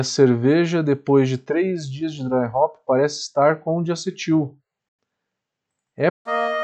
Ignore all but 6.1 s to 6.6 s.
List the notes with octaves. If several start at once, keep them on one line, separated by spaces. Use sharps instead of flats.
A#3 D#5